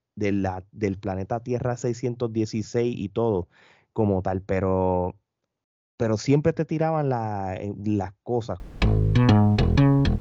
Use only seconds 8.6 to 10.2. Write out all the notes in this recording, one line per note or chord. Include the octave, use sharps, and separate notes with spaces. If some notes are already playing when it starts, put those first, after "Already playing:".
G#1
B2
G#2
E1
C#3
E1